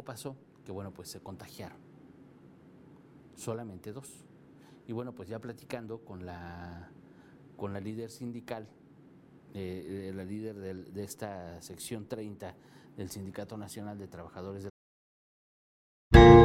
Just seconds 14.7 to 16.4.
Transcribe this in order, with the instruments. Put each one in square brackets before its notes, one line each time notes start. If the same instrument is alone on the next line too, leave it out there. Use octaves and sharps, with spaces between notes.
[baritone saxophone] A#2 [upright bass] D3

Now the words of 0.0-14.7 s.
pasó, que bueno, pues se contagiaron. Solamente dos. Y bueno, pues ya platicando con la, con la líder sindical eh, la líder de esta sección 30 del Sindicato Nacional de Trabajadores de